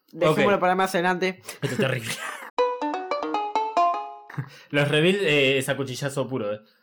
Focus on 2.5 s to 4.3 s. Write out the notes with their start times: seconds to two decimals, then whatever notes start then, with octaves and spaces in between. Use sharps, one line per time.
2.58 B4
2.82 D4
2.94 F#4
3.11 D5
3.23 D#3
3.34 G#4
3.55 A4
3.77 F4
3.94 G#4